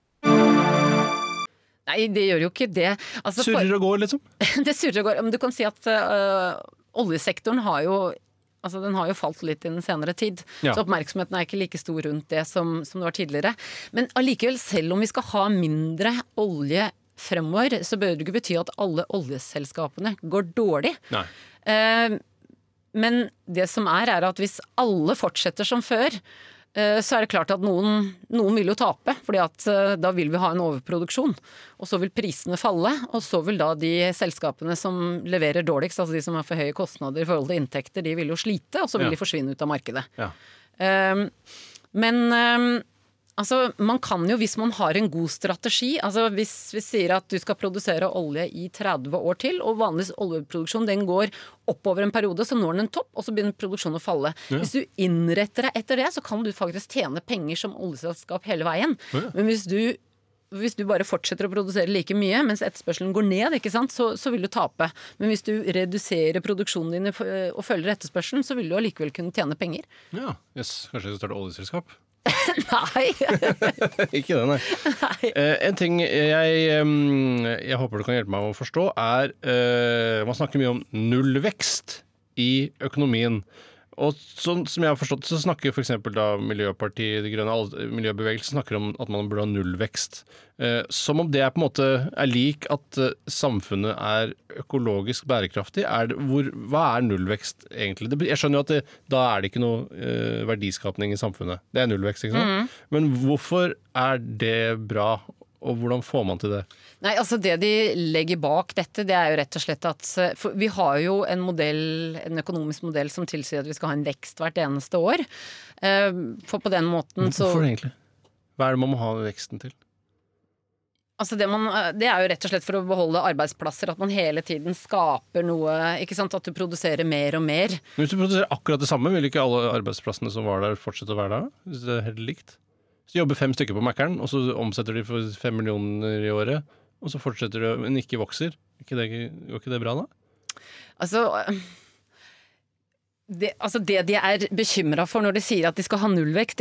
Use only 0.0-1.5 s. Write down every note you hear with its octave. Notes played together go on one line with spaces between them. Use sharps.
D3 F3 A3 D4 D6
D6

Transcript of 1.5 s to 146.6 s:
Nei, det gjør jo ikke det. Altså, Surrer og går, liksom. det surrer og går. Men du kan si at øh, oljesektoren har jo Altså, den har jo falt litt i den senere tid, Ja. så oppmerksomheten er ikke like stor rundt det som, som det var tidligere. Men allikevel, selv om vi skal ha mindre olje fremover, så bør det ikke bety at alle oljeselskapene går dårlig. Nei. Eh, men det som er, er at hvis alle fortsetter som før, eh, så er det klart at noen, noen vil jo tape, fordi at eh, da vil vi ha en overproduksjon. Og så vil prisene falle, og så vil da de selskapene som leverer dårligst, altså de som har for høye kostnader i forhold til inntekter, de vil jo slite, og så vil Ja. de forsvinne ut av markedet. Ja. Um, men um, altså, man kan jo, hvis man har en god strategi altså Hvis vi sier at du skal produsere olje i 30 år til, og vanligvis oljeproduksjon den går oppover en periode, så når den en topp, og så begynner produksjonen å falle. Hvis du innretter deg etter det, så kan du faktisk tjene penger som oljeselskap hele veien. Ja. Men hvis du hvis du bare fortsetter å produsere like mye mens etterspørselen går ned, ikke sant, så, så vil du tape. Men hvis du reduserer produksjonen din og følger etterspørselen, så vil du allikevel kunne tjene penger. Ja, yes. Kanskje skal starte oljeselskap? Nei! Ikke det, nei. Eh, en ting jeg, jeg håper du kan hjelpe meg å forstå, er eh, Man snakker mye om nullvekst i økonomien. Og så, som jeg har forstått, så snakker f.eks. da Miljøpartiet De Grønne, miljøbevegelsen snakker om at man burde ha nullvekst. Eh, som om det er på en måte er lik at eh, samfunnet er økologisk bærekraftig. Er det, hvor, hva er nullvekst egentlig? Det, jeg skjønner jo at det, da er det ikke noe eh, verdiskapning i samfunnet. Det er nullvekst, ikke sant? Men hvorfor er det bra, og hvordan får man til det? Nei, altså Det de legger bak dette, det er jo rett og slett at eh, for Vi har jo en modell, en økonomisk modell som tilsier at vi skal ha en vekst hvert eneste år. Eh, For på den måten så Hvorfor egentlig? Hva er det man må ha veksten til? Altså det, man, det er jo rett og slett for å beholde arbeidsplasser, at man hele tiden skaper noe Ikke sant, at du produserer mer og mer. Men Hvis du produserer akkurat det samme, vil ikke alle arbeidsplassene som var der, fortsette å være der? Hvis det er helt likt? Så jobber fem stykker på Mækkern, og så omsetter de for fem millioner i året, og så fortsetter det, men ikke vokser. Ikke det, går ikke det bra da? Altså det, altså det de er bekymra for når de sier at de skal ha nullvekst,